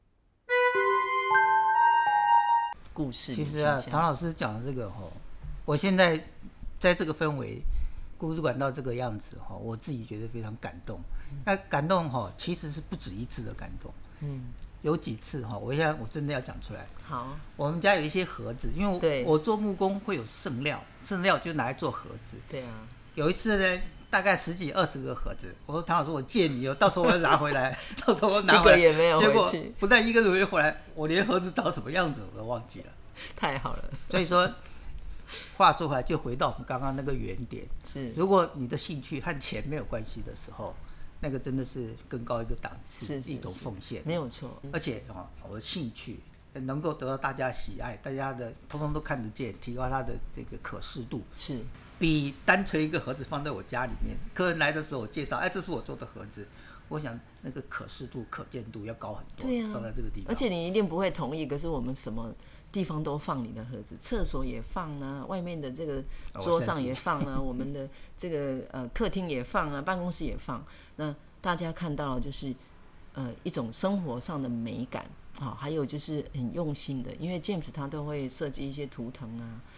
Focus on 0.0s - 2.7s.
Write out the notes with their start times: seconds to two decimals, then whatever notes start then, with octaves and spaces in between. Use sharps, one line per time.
0.49 B4
0.75 G4 C6
1.31 A5 G6
1.74 A#5
2.06 G#5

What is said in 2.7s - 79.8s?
故事。其实啊，唐老师讲的这个吼，我现在。在这个氛围，故事馆到这个样子哈，我自己觉得非常感动。那感动哈，其实是不止一次的感动。嗯，有几次哈，我现在我真的要讲出来。好，我们家有一些盒子，因为我我做木工会有剩料，剩料就拿来做盒子。对啊。有一次呢，大概十几二十个盒子，我说唐老师，我借你哦，到时候我要拿回来， 到时候我拿回来。也没有。结果不但一个都没回来，我连盒子长什么样子我都忘记了。太好了。所以说。话说回来，就回到我们刚刚那个原点。是，如果你的兴趣和钱没有关系的时候，那个真的是更高一个档次，是，一种奉献，没有错。而且啊，我的兴趣能够得到大家喜爱，大家的通通都看得见，提高它的这个可视度，是。比单纯一个盒子放在我家里面，客人来的时候我介绍，哎，这是我做的盒子，我想那个可视度、可见度要高很多。对啊，放在这个地方，而且你一定不会同意，可是我们什么？地方都放你的盒子， 厕所也放呢，外面的这个桌上也放呢， 我们的这个呃客厅也放啊，办公室也放。那大家看到就是 呃一种生活上的美感，好，还有就是很用心的，因为 James 他都会设计一些图腾啊，